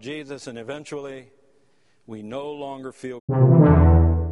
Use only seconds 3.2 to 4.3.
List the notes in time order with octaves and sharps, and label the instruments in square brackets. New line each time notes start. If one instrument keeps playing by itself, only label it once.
[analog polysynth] C3
A#2
E3
D3
E2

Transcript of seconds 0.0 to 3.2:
Jesus, and eventually we no longer feel